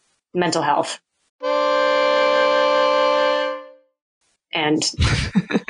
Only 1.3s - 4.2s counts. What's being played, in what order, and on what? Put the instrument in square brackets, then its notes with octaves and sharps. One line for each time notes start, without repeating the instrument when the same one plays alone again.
[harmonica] D4 C5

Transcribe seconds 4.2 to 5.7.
and